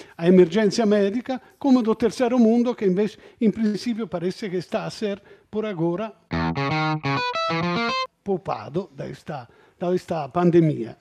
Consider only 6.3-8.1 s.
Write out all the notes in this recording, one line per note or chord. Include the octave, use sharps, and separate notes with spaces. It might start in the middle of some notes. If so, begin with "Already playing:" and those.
E2
C#3
D#3
C#3
B4
E5
E3
F3
A#3
C5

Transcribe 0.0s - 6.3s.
à emergência médica como do terceiro mundo, que invece, em princípio, parece que está a ser, por agora,